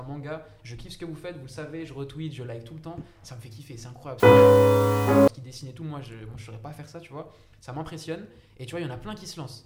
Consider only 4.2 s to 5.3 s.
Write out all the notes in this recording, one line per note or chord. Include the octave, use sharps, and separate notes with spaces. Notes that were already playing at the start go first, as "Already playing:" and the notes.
G#2 G#3 C#4 B4
G#3 C#4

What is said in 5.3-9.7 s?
Ce qu'ils dessinent et tout, moi je ne je saurais pas faire ça, tu vois. Ça m'impressionne. Et tu vois, il y en a plein qui se lancent.